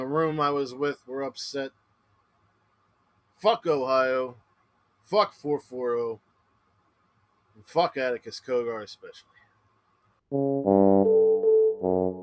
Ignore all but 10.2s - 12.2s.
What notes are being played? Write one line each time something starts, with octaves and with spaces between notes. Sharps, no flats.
C#3
G2
A4
A4
F#2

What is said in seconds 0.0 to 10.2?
the room I was with were upset. Fuck Ohio. Fuck 440. And fuck Atticus Cogar especially.